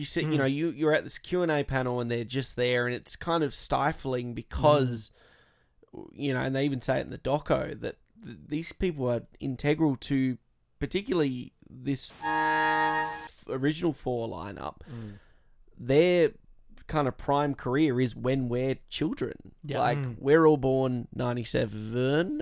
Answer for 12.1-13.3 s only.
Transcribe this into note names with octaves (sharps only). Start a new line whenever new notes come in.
D#3 G#5 A#5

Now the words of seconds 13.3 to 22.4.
f- original four lineup. Hmm. Their kind of prime career is when we're children. Yeah. Like hmm. we're all born ninety seven